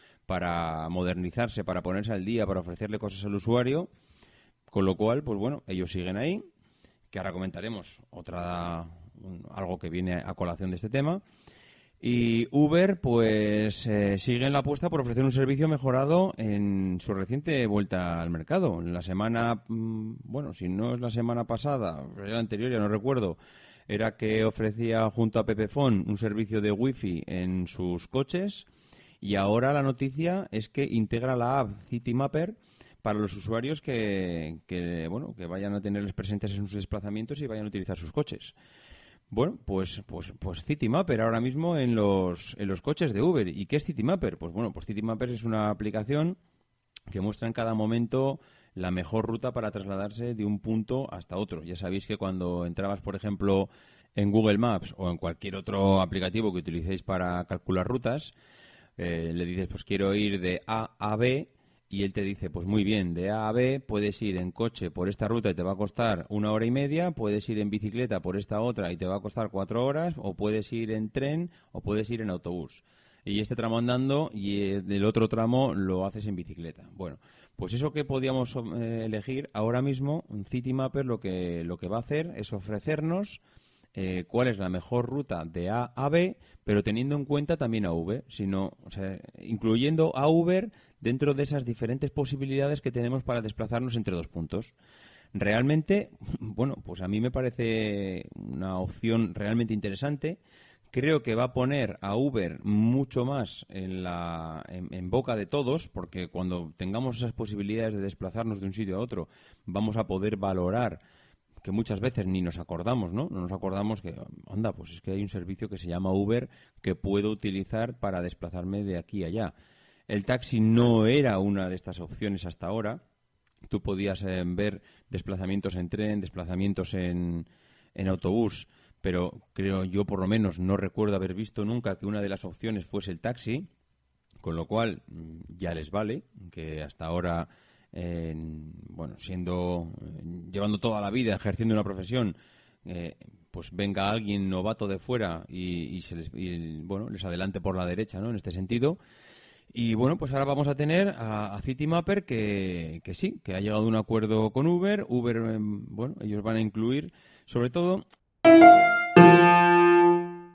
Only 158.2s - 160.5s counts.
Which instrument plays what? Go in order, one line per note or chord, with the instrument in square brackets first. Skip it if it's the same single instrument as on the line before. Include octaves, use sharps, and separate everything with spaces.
[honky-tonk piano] E4
F5
F3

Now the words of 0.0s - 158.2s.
para modernizarse, para ponerse al día, para ofrecerle cosas al usuario, con lo cual, pues bueno, ellos siguen ahí, que ahora comentaremos otra algo que viene a colación de este tema. Y Uber, pues, eh, sigue en la apuesta por ofrecer un servicio mejorado en su reciente vuelta al mercado. La semana, mm, bueno, si no es la semana pasada, la anterior, ya no recuerdo, era que ofrecía junto a Pepefon un servicio de Wi-Fi en sus coches. Y ahora la noticia es que integra la app CityMapper para los usuarios que, que, bueno, que vayan a tenerles presentes en sus desplazamientos y vayan a utilizar sus coches. Bueno, pues, pues, pues CityMapper ahora mismo en los, en los coches de Uber. ¿Y qué es CityMapper? Pues bueno, pues CityMapper es una aplicación que muestra en cada momento la mejor ruta para trasladarse de un punto hasta otro. Ya sabéis que cuando entrabas, por ejemplo, en Google Maps o en cualquier otro aplicativo que utilicéis para calcular rutas, eh, le dices, pues quiero ir de A a B y él te dice, pues muy bien, de A a B puedes ir en coche por esta ruta y te va a costar una hora y media, puedes ir en bicicleta por esta otra y te va a costar cuatro horas, o puedes ir en tren o puedes ir en autobús. Y este tramo andando y el otro tramo lo haces en bicicleta. Bueno, pues eso que podíamos eh, elegir ahora mismo, Citymapper lo que, lo que va a hacer es ofrecernos eh, cuál es la mejor ruta de A a B, pero teniendo en cuenta también a V, sino, incluyendo a Uber dentro de esas diferentes posibilidades que tenemos para desplazarnos entre dos puntos. Realmente, bueno, pues a mí me parece una opción realmente interesante. Creo que va a poner a Uber mucho más en, la, en, boca de todos, porque cuando tengamos esas posibilidades de desplazarnos de un sitio a otro, vamos a poder valorar que muchas veces ni nos acordamos, ¿no? No nos acordamos que, anda, pues es que hay un servicio que se llama Uber que puedo utilizar para desplazarme de aquí a allá. El taxi no era una de estas opciones hasta ahora. Tú podías eh, ver desplazamientos en tren, desplazamientos en, en autobús, pero creo yo por lo menos no recuerdo haber visto nunca que una de las opciones fuese el taxi, con lo cual mm, ya les vale, que hasta ahora bueno, siendo, llevando toda la vida ejerciendo una profesión, eh, pues venga alguien novato de fuera y, se les, bueno, les adelante por la derecha, ¿no? En este sentido. Y bueno, pues ahora vamos a tener a, a CityMapper que, que sí, que ha llegado a un acuerdo con Uber. Uber, em, bueno, ellos van a incluir, sobre todo,